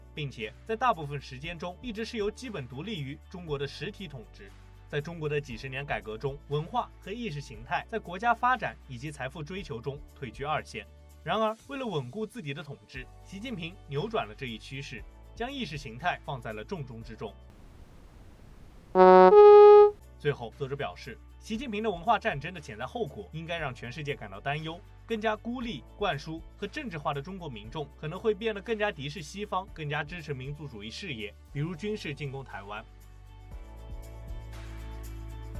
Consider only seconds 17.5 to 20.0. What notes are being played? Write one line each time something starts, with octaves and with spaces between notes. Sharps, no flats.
F#3
G#4